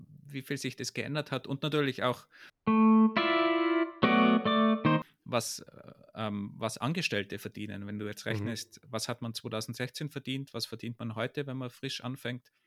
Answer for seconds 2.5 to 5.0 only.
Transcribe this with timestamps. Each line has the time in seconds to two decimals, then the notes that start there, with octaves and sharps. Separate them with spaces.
2.67 A3
3.17 E4 F4 D5 E5
4.03 F#3 A3 B3 F#4 D5
4.45 A3 D5 D6
4.85 D#3 A#3 D#4 C5